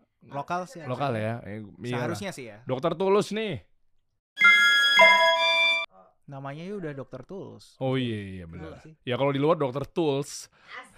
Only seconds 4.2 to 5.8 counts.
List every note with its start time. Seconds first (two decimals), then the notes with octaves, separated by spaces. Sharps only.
4.41 F6 G#6 C7
4.97 E5 B5 C7
5.37 D6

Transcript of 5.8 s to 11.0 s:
Namanya ya udah Dokter Tools. Oh iya iya benar. Iya sih. Ya kalau di luar dokter tools,